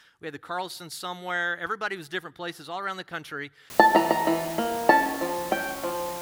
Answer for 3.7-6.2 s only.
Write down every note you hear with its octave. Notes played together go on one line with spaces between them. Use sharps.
A5
E3 A#5
A#5
E3
A#3
C#4 A5
F3
C#4 G5
F3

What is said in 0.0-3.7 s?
We had the Carlson somewhere. Everybody was different places all around the country.